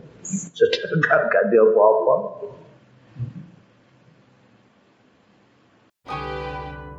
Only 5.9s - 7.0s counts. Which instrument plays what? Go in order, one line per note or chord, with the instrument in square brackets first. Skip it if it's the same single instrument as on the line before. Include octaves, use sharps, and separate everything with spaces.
[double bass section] C2 F2 D3 [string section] G4 [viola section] B4 [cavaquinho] C#5 G#5 D#6